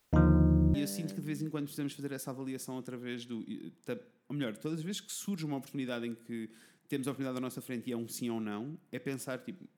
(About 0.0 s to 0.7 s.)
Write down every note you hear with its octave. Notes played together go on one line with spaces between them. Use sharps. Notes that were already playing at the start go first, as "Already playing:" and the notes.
D#2 D3 F3 D#4